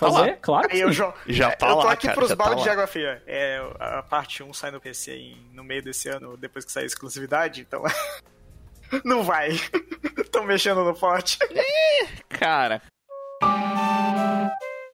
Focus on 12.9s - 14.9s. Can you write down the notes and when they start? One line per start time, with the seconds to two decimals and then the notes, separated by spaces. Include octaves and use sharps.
13.10 C#5
13.42 G3 G#3 G5 G#5 D6
13.75 G5 A5
14.16 E5
14.60 C5 D5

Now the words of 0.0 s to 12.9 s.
tá fazer? Lá. Claro que sim. Eu, já, já tá eu tô lá, aqui cara, pros tá baldes tá de água fria. É, a parte 1 sai no PC em, no meio desse ano, depois que sair a exclusividade, então... Não vai. Estão mexendo no pote. Cara,